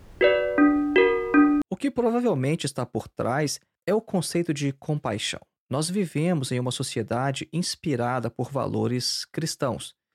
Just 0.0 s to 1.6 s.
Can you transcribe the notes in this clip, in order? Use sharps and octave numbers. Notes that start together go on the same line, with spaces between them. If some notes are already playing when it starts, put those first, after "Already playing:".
F#4 B4 D5
D4
F#4 A#4
D4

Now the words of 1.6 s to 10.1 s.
O que provavelmente está por trás é o conceito de compaixão. Nós vivemos em uma sociedade inspirada por valores cristãos,